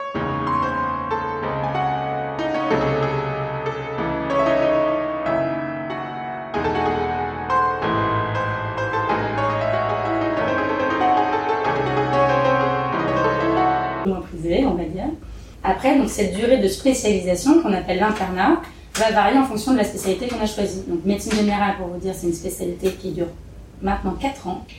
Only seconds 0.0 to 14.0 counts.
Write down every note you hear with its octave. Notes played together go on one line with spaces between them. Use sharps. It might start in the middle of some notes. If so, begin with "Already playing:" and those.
Already playing: C#5 C#6
F#1 E2 C#3 G#3 D#4
C6
C#6
C5 C6
A4 A5
C#2 C#3 G#3 C4
G#5
F#4 F#5
D#4 D#5
C#4 C#5
C#2 C3 F#3 A4
G#4
G#4
A4
C#2 C#3 E3
C#4 C#5
E5
D#4 D#5
D#4 D#5
F#1 F#2 D#3 E4 E5
F#4 F#5
E1 E2 D#3 G#3 D#4 G#4 G#5
A4 A5
F#4 F#5
G#4 G#5
C5 C6
A1 G#2 E3 A3
C5 C6
C5 C6
A4 A5
A1 A2 G#3 D#4 G#4 G#5
C#5
D#5
E5
F#4 F#5
G#4 G#5
E4 E5
D#4 D#5
G#1 F#2 D#3 A3 C#4 C#5
C4 C5
G#4
A4
C4 C5
D#4 D#5
F#4 F#5
G#4 G#5
A4 A5
A4 A5
C2 C3 D#3 A3 C#4 G#4 G#5
G#4 G#5
F#4 F#5
G#4 G#5
C#4 C#5
C4 C5
C4 C5
G#4
C2 C3 E3 G#3 D#4
D#5
C#5
C5
A4
E4 E5
F#4 F#5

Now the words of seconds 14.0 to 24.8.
moins prisés, on va dire. Après, donc cette durée de spécialisation qu'on appelle l'internat va varier en fonction de la spécialité qu'on a choisie. Donc médecine générale, pour vous dire, c'est une spécialité qui dure maintenant 4 ans.